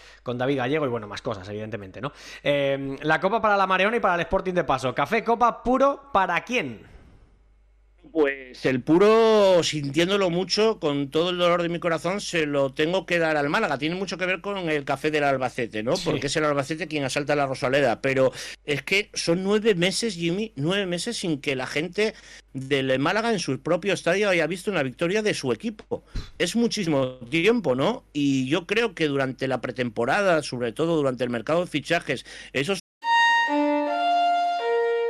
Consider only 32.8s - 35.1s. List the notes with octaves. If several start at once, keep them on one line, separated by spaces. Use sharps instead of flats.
A#5
D4
F5
A#4